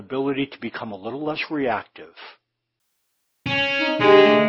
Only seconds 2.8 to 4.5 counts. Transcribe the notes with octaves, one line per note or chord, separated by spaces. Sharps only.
C#4
D#4
D3 G#3 D4 G4
A3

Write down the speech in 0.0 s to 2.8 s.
ability to become a little less reactive.